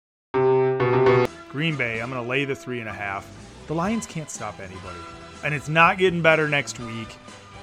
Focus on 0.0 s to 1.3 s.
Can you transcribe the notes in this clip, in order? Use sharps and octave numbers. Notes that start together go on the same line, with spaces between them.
C3
B2
C3
B2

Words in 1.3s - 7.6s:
Green Bay. I'm gonna lay the three and a half. The Lions can't stop anybody, and it's not getting better next week.